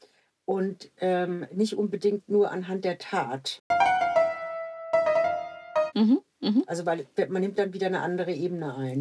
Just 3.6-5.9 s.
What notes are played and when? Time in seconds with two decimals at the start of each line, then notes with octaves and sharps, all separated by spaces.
3.70 F5
3.80 G5
3.86 F#5
4.01 F5
4.16 E5
4.93 E5
5.06 D#5
5.15 E5
5.24 F5
5.76 D#5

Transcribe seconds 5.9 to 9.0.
Mhm, mh. Also weil man nimmt dann wieder eine andere Ebene ein.